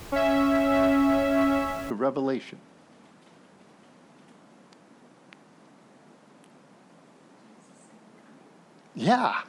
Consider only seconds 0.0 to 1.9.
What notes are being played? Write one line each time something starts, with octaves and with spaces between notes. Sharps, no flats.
C#4 E5